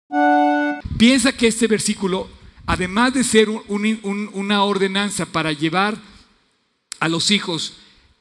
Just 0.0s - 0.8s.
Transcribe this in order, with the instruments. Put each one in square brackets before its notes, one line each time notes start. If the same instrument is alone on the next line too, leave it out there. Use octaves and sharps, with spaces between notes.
[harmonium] D4 F#5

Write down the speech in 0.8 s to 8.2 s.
piensa que este versículo, además de ser una ordenanza para llevar a los hijos